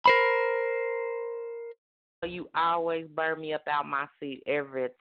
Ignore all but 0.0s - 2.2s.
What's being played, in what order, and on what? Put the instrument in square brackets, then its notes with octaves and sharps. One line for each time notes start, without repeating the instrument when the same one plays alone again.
[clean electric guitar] A#4 C5 B5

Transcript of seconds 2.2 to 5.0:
you always burn me up out my seat every